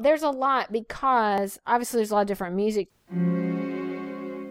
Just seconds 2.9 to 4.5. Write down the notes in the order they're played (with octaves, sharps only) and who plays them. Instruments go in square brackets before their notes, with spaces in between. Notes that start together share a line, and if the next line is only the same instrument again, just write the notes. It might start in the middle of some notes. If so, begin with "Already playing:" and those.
[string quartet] F3 [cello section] G#3 C#4 F#4 C5